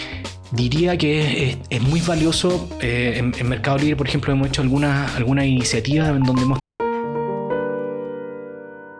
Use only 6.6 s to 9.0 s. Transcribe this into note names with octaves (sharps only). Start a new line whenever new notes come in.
A#3 A#4
D3
A#4
G3
D4 B4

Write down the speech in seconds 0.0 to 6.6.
diría que es, es muy valioso. eh, en, en Mercado Libre, por ejemplo, hemos hecho algunas algunas iniciativas en donde hemos